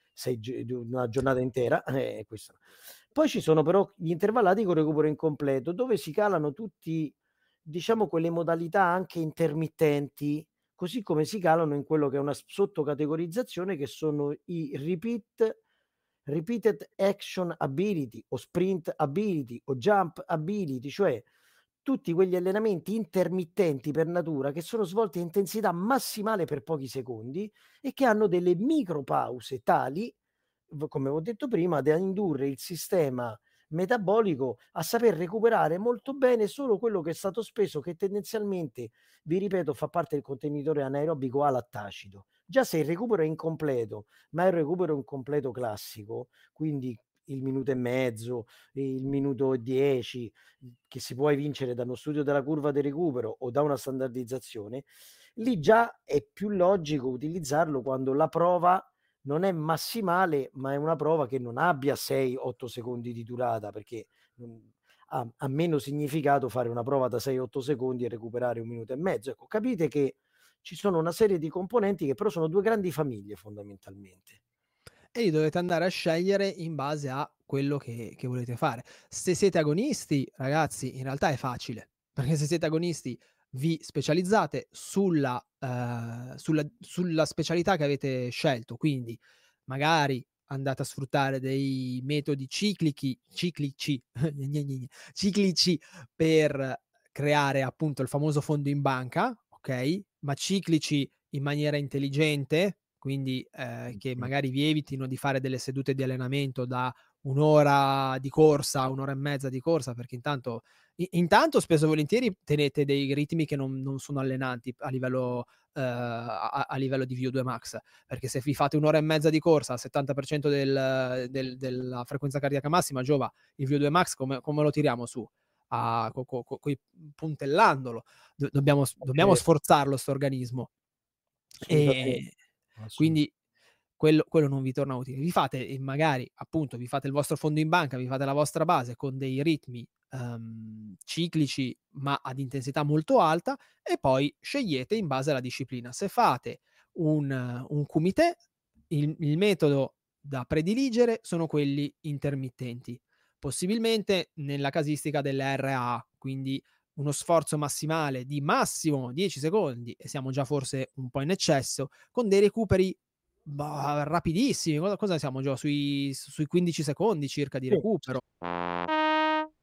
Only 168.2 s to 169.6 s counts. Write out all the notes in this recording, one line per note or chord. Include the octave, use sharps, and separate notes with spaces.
F2
D#4